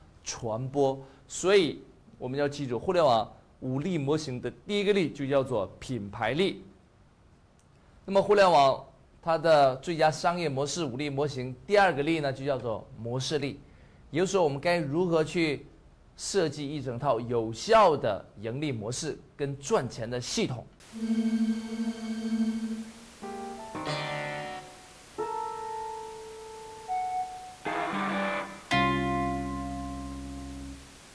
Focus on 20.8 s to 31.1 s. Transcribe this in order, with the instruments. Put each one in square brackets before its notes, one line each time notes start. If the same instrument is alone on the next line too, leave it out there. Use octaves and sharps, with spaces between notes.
[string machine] A3 A#3 G6 C#7
[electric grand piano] G#3 A#3 G4
E5 A5
[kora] D#3 C4 D4
[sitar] D3 [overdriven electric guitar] F#4 D5 [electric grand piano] D#5
[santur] A4 A#4 A5
[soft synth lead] F#5
[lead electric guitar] D#3 E3 [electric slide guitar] G#4 F5 A5
[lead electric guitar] D3 D#3 [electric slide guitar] G3
[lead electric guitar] E3 D4
[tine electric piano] C2 C#4 B6 [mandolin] F4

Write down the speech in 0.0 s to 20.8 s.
传播。所以我们要记住，互联网五力模型的第一个力就叫做品牌力。那么，互联网它的最佳商业模式五力模型第二个力呢，就叫做模式力。也就是说，我们该如何去设计一整套有效的盈利模式跟赚钱的系统？